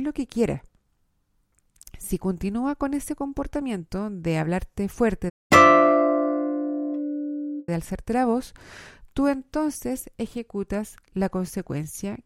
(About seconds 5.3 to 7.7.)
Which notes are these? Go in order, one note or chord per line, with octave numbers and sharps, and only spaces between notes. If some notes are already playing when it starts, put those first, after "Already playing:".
D4 F4 C5 E5 D6